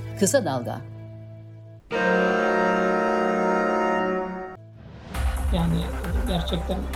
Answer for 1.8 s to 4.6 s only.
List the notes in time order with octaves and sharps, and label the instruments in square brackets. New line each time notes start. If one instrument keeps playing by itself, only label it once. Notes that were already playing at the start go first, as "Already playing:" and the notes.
[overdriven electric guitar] A2 [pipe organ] F#3 [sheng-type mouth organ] D#4 F4 A#5 [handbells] A#4 C5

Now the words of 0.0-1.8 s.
Kısa Dalga.